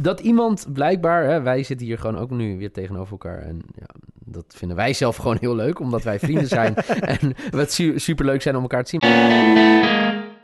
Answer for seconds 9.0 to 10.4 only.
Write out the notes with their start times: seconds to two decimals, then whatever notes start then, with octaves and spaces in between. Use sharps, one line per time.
9.03 A#2 B3 C#4
9.30 A3 B3
9.43 A2
9.56 A3 B3
9.83 G#3 A#3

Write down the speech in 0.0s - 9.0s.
Dat iemand blijkbaar, hè, wij zitten hier gewoon ook nu weer tegenover elkaar. En ja, dat vinden wij zelf gewoon heel leuk, omdat wij vrienden zijn. en het su super leuk zijn om elkaar te zien.